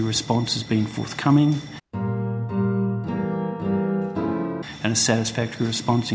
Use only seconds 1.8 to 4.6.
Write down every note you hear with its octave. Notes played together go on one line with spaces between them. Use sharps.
A#2 G3 A#3
A#2 G3 A#3
E3 G3 A#3
E3 G3 A#3
C#3 F3 A3 C#4 E4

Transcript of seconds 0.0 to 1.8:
response has been forthcoming